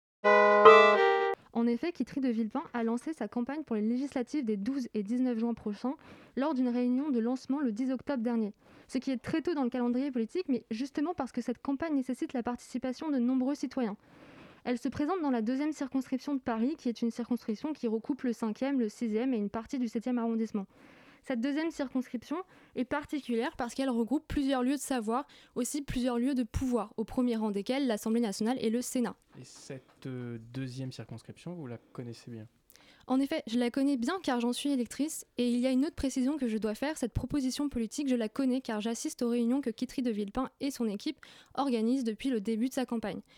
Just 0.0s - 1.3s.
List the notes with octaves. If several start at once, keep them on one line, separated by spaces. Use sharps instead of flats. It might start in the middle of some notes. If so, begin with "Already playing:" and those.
G#3 B4
A4 E5 C6 D6 D#6
G4 A#4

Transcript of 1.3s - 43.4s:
En effet, Kitry de Villepin a lancé sa campagne pour les législatives des 12 et 19 juin prochains lors d'une réunion de lancement le 10 octobre dernier. Ce qui est très tôt dans le calendrier politique, mais justement parce que cette campagne nécessite la participation de nombreux citoyens. Elle se présente dans la deuxième circonscription de Paris, qui est une circonscription qui recoupe le 5e, le 6e et une partie du 7e arrondissement. Cette deuxième circonscription est particulière parce qu'elle regroupe plusieurs lieux de savoir, aussi plusieurs lieux de pouvoir, au premier rang desquels l'Assemblée nationale et le Sénat. Et cette euh, deuxième circonscription, vous la connaissez bien? En effet, je la connais bien car j'en suis électrice et il y a une autre précision que je dois faire, cette proposition politique, je la connais car j'assiste aux réunions que Kitry de Villepin et son équipe organisent depuis le début de sa campagne.